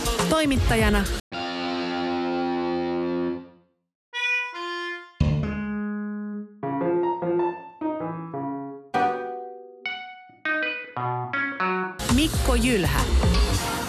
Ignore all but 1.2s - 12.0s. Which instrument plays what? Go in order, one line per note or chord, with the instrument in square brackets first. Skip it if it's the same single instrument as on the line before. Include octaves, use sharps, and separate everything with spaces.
[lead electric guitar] F2 F5
[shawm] B4
F4
[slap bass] D2
G#3
[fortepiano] C#3
F3
A#5
F3
A5
D#4
E3
C#3
[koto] B3 F#4 G4
[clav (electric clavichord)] F#5
D#4
B4
B2
C#4
F#3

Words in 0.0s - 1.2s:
Toimittajana